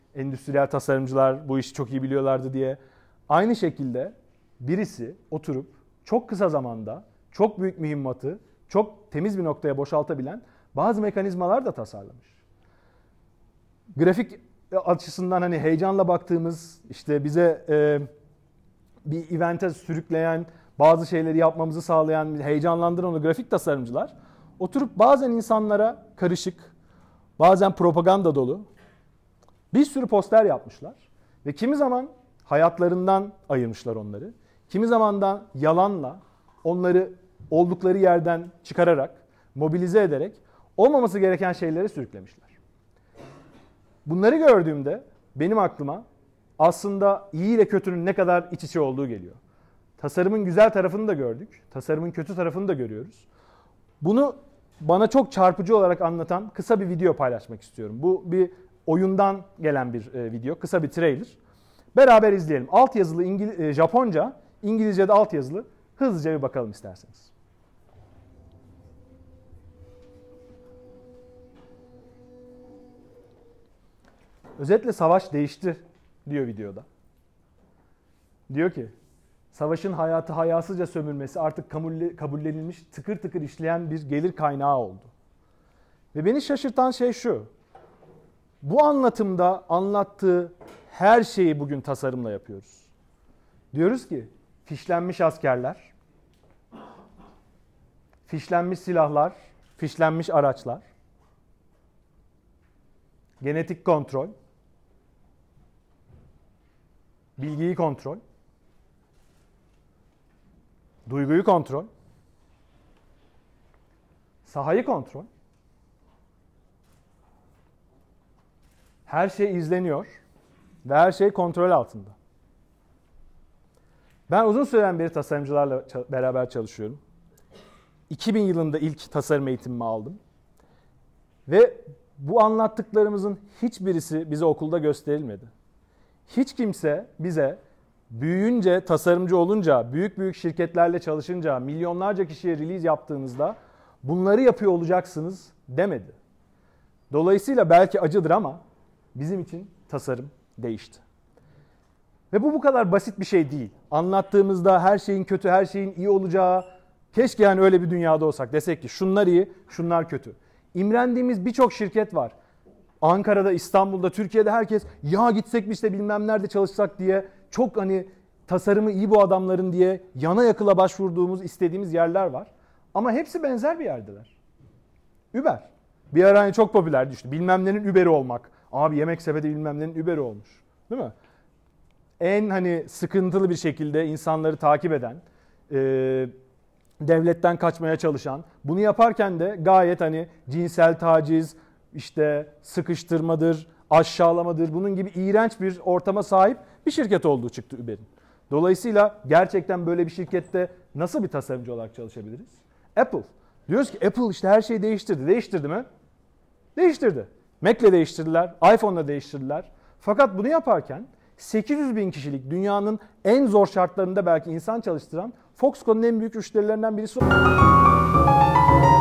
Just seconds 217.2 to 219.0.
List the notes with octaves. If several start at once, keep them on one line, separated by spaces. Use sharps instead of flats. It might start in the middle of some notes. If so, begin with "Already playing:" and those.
Already playing: E1 E2 C3
F6
D#6
E1 E2 C3 C#6
D6
D#2 C#3 E3 D6
G#5
A5
B5
D#2 C#3 E3 B5
A#5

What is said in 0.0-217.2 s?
endüstriyel tasarımcılar bu işi çok iyi biliyorlardı diye. Aynı şekilde birisi oturup çok kısa zamanda çok büyük mühimmatı çok temiz bir noktaya boşaltabilen bazı mekanizmalar da tasarlamış. Grafik açısından hani heyecanla baktığımız işte bize e, bir evente sürükleyen bazı şeyleri yapmamızı sağlayan heyecanlandıran onu grafik tasarımcılar oturup bazen insanlara karışık bazen propaganda dolu bir sürü poster yapmışlar ve kimi zaman hayatlarından ayırmışlar onları. Kimi zaman da yalanla onları oldukları yerden çıkararak, mobilize ederek olmaması gereken şeylere sürüklemişler. Bunları gördüğümde benim aklıma aslında iyi ile kötünün ne kadar iç içe olduğu geliyor. Tasarımın güzel tarafını da gördük. Tasarımın kötü tarafını da görüyoruz. Bunu bana çok çarpıcı olarak anlatan kısa bir video paylaşmak istiyorum. Bu bir oyundan gelen bir e, video, kısa bir trailer. Beraber izleyelim. Alt yazılı İngil e, Japonca, İngilizce'de alt yazılı. Hızlıca bir bakalım isterseniz. Özetle savaş değişti diyor videoda. Diyor ki savaşın hayatı hayasızca sömürmesi artık kabullenilmiş tıkır tıkır işleyen bir gelir kaynağı oldu. Ve beni şaşırtan şey şu. Bu anlatımda anlattığı her şeyi bugün tasarımla yapıyoruz. Diyoruz ki fişlenmiş askerler, fişlenmiş silahlar, fişlenmiş araçlar, genetik kontrol, bilgiyi kontrol, duyguyu kontrol, sahayı kontrol. Her şey izleniyor ve her şey kontrol altında. Ben uzun süren beri tasarımcılarla beraber çalışıyorum. 2000 yılında ilk tasarım eğitimimi aldım. Ve bu anlattıklarımızın hiçbirisi bize okulda gösterilmedi. Hiç kimse bize büyüyünce, tasarımcı olunca, büyük büyük şirketlerle çalışınca, milyonlarca kişiye release yaptığınızda bunları yapıyor olacaksınız demedi. Dolayısıyla belki acıdır ama bizim için tasarım değişti. Ve bu bu kadar basit bir şey değil. Anlattığımızda her şeyin kötü, her şeyin iyi olacağı, keşke yani öyle bir dünyada olsak. Desek ki şunlar iyi, şunlar kötü. İmrendiğimiz birçok şirket var. Ankara'da, İstanbul'da, Türkiye'de herkes ya gitsek mi işte bilmem nerede çalışsak diye çok hani tasarımı iyi bu adamların diye yana yakıla başvurduğumuz, istediğimiz yerler var. Ama hepsi benzer bir yerdeler. Uber. Bir ara hani çok popüler düştü. Bilmem nenin Uber'i olmak. Abi yemek sepeti bilmem nenin Uber'i olmuş. Değil mi? En hani sıkıntılı bir şekilde insanları takip eden, e, devletten kaçmaya çalışan, bunu yaparken de gayet hani cinsel taciz, işte sıkıştırmadır, aşağılamadır, bunun gibi iğrenç bir ortama sahip bir şirket olduğu çıktı Uber'in. Dolayısıyla gerçekten böyle bir şirkette nasıl bir tasarımcı olarak çalışabiliriz? Apple. Diyoruz ki Apple işte her şeyi değiştirdi. Değiştirdi mi? Değiştirdi. Mac'le değiştirdiler, iPhone'la değiştirdiler. Fakat bunu yaparken 800 bin kişilik dünyanın en zor şartlarında belki insan çalıştıran Foxconn'un en büyük müşterilerinden birisi